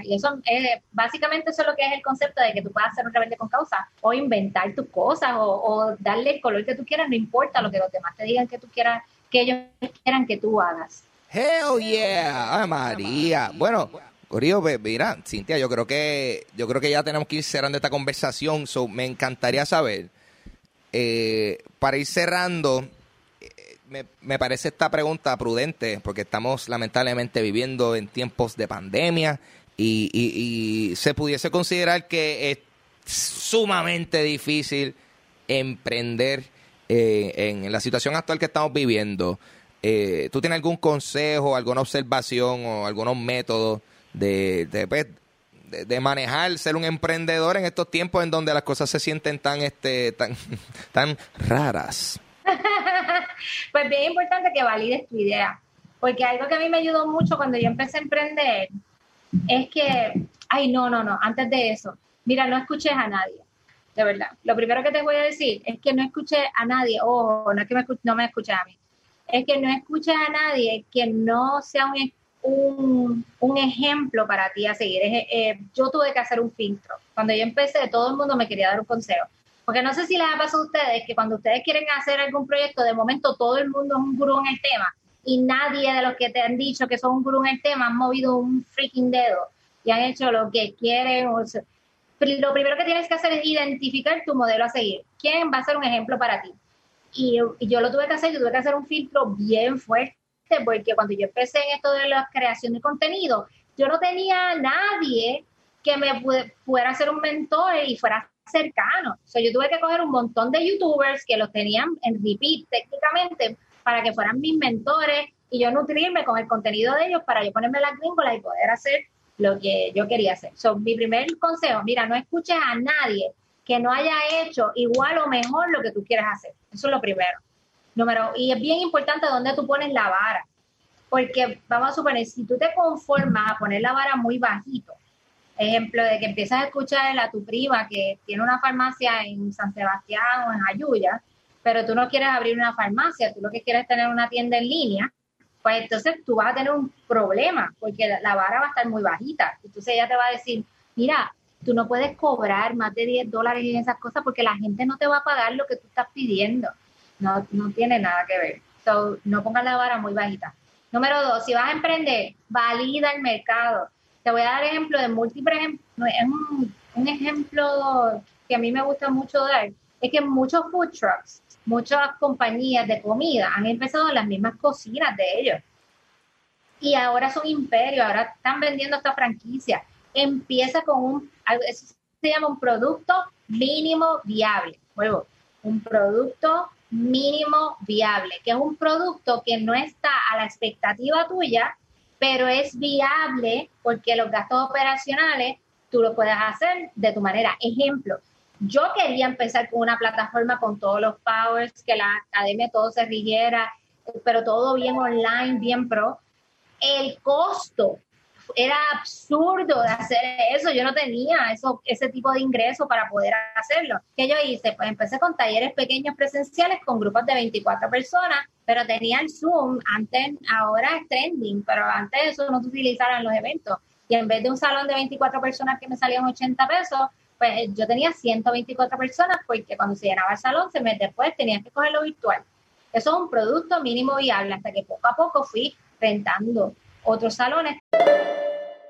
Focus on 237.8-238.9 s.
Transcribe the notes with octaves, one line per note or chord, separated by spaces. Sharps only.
E5
F5
D5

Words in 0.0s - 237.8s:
Y eso, eh, básicamente, eso es lo que es el concepto de que tú puedas ser un rebelde con causa o inventar tus cosas o, o darle el color que tú quieras, no importa lo que los demás te digan que tú quieras, que ellos quieran que tú hagas. Hell yeah, Ay, María. Bueno, Corillo, mira, Cintia, yo creo que yo creo que ya tenemos que ir cerrando esta conversación. So, me encantaría saber, eh, para ir cerrando, me, parece esta pregunta prudente, porque estamos lamentablemente viviendo en tiempos de pandemia y, se pudiese considerar que es sumamente difícil emprender eh, en la situación actual que estamos viviendo. Eh, ¿Tú tienes algún consejo, alguna observación o algunos métodos de, de, pues, de- de manejar, ser un emprendedor en estos tiempos en donde las cosas se sienten tan, este, tan, tan raras? Pues bien importante que valides tu idea, porque algo que a mí me ayudó mucho cuando yo empecé a emprender es que, ay, no, no, no, antes de eso, mira, no escuches a nadie, de verdad. Lo primero que te voy a decir es que no escuches a nadie, ojo, no es que me no me escuches a mí, es que no escuches a nadie que no sea un, un, ejemplo para ti a seguir. Eh, yo tuve que hacer un filtro. Cuando yo empecé, todo el mundo me quería dar un consejo. Porque no sé si les ha pasado a ustedes que cuando ustedes quieren hacer algún proyecto, de momento todo el mundo es un gurú en el tema y nadie de los que te han dicho que son un gurú en el tema han movido un freaking dedo y han hecho lo que quieren. lo primero que tienes que hacer es identificar tu modelo a seguir. ¿Quién va a ser un ejemplo para ti? Y, y yo lo tuve que hacer, yo tuve que hacer un filtro bien fuerte porque cuando yo empecé en esto de la creación de contenido, yo no tenía a nadie que me pu- pudiera ser un mentor y fuera cercano. O sea, yo tuve que coger un montón de youtubers que los tenían en repeat técnicamente para que fueran mis mentores y yo nutrirme con el contenido de ellos para yo ponerme la gringola y poder hacer lo que yo quería hacer. So, mi primer consejo, mira, no escuches a nadie que no haya hecho igual o mejor lo que tú quieres hacer. Eso es lo primero. Número, y es bien importante dónde tú pones la vara. Porque vamos a suponer, si tú te conformas a poner la vara muy bajito, ejemplo de que empiezas a escuchar a tu prima que tiene una farmacia en San Sebastián o en Ayuya, pero tú no quieres abrir una farmacia, tú lo que quieres es tener una tienda en línea, pues entonces tú vas a tener un problema, porque la, vara va a estar muy bajita. Entonces ella te va a decir, mira, tú no puedes cobrar más de 10 dólares en esas cosas porque la gente no te va a pagar lo que tú estás pidiendo. No, no tiene nada que ver. So, no pongas la vara muy bajita. Número dos, si vas a emprender, valida el mercado. Te voy a dar ejemplo de múltiples ejemplos. Es un, ejemplo que a mí me gusta mucho dar. Es que muchos food trucks, muchas compañías de comida han empezado las mismas cocinas de ellos. Y ahora son imperios, ahora están vendiendo esta franquicia. Empieza con un, eso se llama un producto mínimo viable. Luego, un producto mínimo viable, que es un producto que no está a la expectativa tuya, pero es viable porque los gastos operacionales tú lo puedes hacer de tu manera. Ejemplo, yo quería empezar con una plataforma con todos los powers, que la academia todo se rigiera, pero todo bien online, bien pro. El costo era absurdo de hacer eso. Yo no tenía eso, ese tipo de ingreso para poder hacerlo. ¿Qué yo hice? Pues empecé con talleres pequeños presenciales con grupos de 24 personas, pero tenía el Zoom. Antes, ahora es trending, pero antes eso no se utilizaba los eventos. Y en vez de un salón de 24 personas que me salían 80 pesos, Pues yo tenía 124 personas porque cuando se llenaba el salón, se me después tenía que cogerlo virtual. Eso es un producto mínimo viable hasta que poco a poco fui rentando otros salones